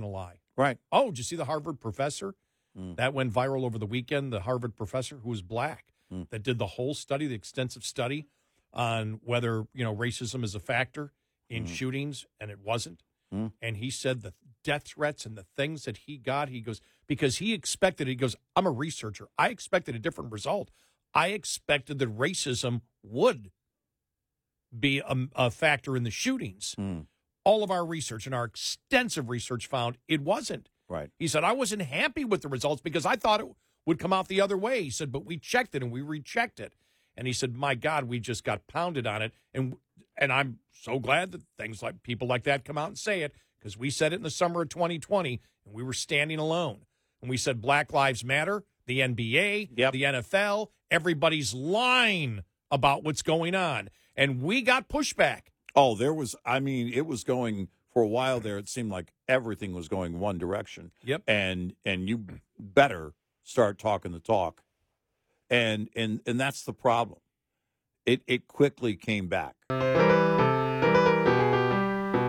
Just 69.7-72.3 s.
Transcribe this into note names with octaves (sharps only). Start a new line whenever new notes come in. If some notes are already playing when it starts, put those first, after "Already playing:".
Already playing: C3
C5
E3 G3 A#4
B4
C3 A4
E3 G3 A#4
B4
A#4
B2 G4
G#4
G4
G3
B2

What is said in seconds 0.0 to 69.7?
a lie. Right. Oh, did you see the Harvard professor? That went viral over the weekend. The Harvard professor who was black Mm. that did the whole study, the extensive study on whether you know racism is a factor in mm. shootings, and it wasn't. Mm. And he said the death threats and the things that he got, he goes because he expected. He goes, I'm a researcher. I expected a different result. I expected that racism would be a, a factor in the shootings. All of our research and our extensive research found it wasn't. Right. He said, I wasn't happy with the results because I thought it would come out the other way. He said, but we checked it and we rechecked it. And he said, my God, we just got pounded on it. And and I'm so glad that things like people like that come out and say it because we said it in the summer of 2020 and we were standing alone. And we said Black Lives Matter, the NBA, the NFL, everybody's lying about what's going on. And we got pushback. Oh, there was. I mean, it was going for a while there. It seemed like everything was going one direction. Yep. And and you better start talking the talk. And and and that's the problem. it it quickly came back